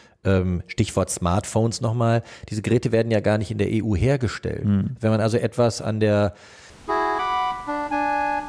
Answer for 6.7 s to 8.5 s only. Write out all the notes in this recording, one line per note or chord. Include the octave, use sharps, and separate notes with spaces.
E4 F#4 G#4
F#5 B5 D6
D4
D4 G#5